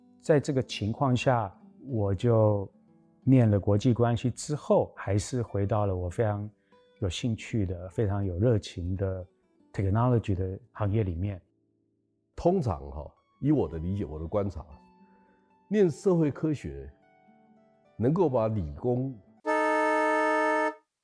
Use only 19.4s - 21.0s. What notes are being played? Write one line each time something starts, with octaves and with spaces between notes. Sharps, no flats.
D#4 A4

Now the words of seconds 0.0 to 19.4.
在这个情况下，我就念了国际关系之后，还是回到了我非常有兴趣的、非常有热情的 technology 的行业里面。通常哈，以我的理解，我的观察，念社会科学，能够把理工